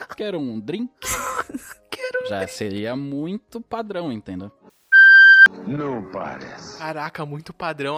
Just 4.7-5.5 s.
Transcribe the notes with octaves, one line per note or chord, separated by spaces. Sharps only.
G6